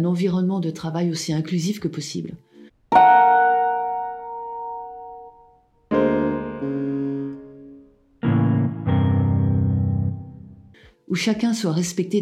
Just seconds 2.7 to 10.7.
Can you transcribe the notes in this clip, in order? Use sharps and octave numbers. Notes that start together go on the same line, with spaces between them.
A#4 F#5
D2 G#3 A#3 C5
C#3
A2 C#3 E3 A#3
E2 G2 C3 A#4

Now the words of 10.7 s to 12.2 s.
où chacun soit respecté